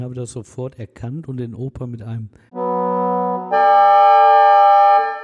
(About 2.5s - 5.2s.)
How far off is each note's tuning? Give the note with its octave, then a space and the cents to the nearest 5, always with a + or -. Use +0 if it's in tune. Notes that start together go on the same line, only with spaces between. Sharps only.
F#3 +0 B3 +0
A4 +25 D5 +25 G5 +45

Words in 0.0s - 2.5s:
habe das sofort erkannt und den Opa mit einem